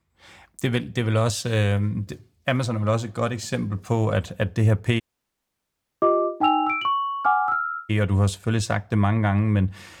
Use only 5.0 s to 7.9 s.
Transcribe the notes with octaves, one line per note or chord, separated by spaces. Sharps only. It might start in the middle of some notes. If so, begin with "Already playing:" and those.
F4 G4 D#5 D6
D#4 G5 G#5 E6 F7
E6 D7
C#6 F#7
F#5 G#5 D6 F6
E6 F6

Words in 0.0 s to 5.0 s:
Det vil, det vil også... Øh, det, Amazon er vel også et godt eksempel på, at, at det her P,